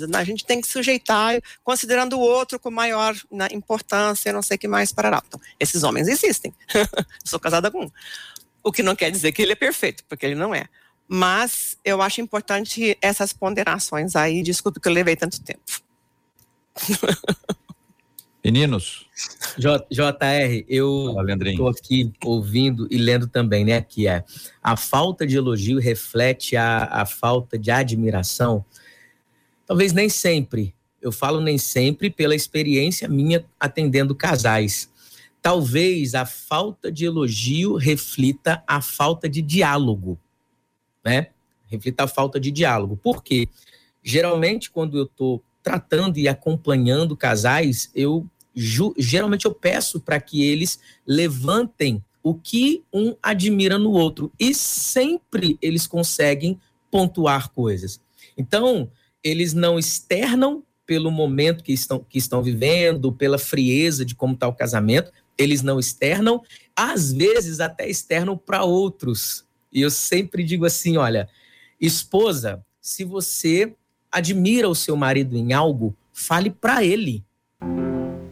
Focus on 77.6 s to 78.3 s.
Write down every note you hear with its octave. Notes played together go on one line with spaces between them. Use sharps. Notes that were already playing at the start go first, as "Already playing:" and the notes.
F2
C3
F2